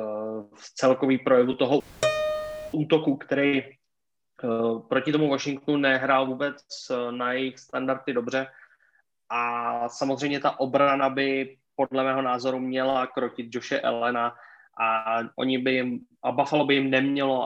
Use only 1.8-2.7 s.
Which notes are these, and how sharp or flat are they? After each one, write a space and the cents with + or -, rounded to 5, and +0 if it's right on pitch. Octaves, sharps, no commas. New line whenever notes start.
D#5 -20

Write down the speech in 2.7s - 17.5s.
útoku, který eh, proti tomu Washingtonu nehrál vůbec eh, na jejich standardy dobře. A samozřejmě ta obrana by podle mého názoru měla krotit Joše Elena a oni by jim, a Buffalo by jim nemělo